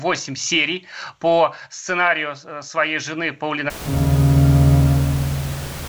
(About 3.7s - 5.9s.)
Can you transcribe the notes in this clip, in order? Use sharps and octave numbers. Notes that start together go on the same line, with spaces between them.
D#2 C#3